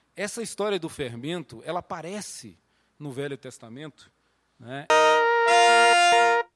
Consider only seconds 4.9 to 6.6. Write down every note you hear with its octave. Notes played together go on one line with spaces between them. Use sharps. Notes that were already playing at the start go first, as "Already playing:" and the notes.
Already playing: D#4 A#4 D#5
F4 F5
A#4